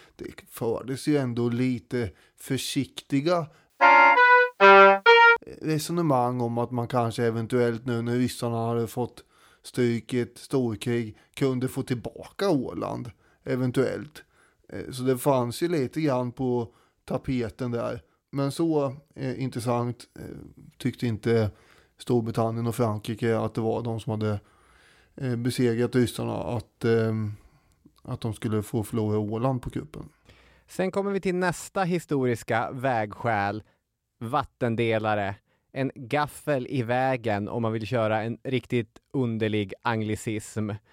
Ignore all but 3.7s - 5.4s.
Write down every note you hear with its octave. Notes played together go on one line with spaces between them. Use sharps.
C#4 D4 F4 F5 A#5
B4
G3
A#4